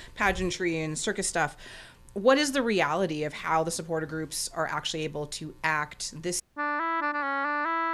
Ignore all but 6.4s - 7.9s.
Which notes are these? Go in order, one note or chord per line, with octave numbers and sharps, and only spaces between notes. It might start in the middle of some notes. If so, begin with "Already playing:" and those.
D4
E4
D4
D4
C#4
D4
E4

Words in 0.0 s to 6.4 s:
pageantry and circus stuff. What is the reality of how the supporter groups are actually able to act this